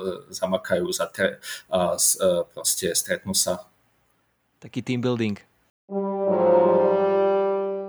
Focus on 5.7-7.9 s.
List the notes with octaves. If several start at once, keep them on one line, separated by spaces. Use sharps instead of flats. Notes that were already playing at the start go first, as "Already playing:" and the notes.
G3
G#2 F3 F#3
G3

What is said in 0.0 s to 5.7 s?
zamakajú zatre, a e, proste stretnú sa. Taký team building.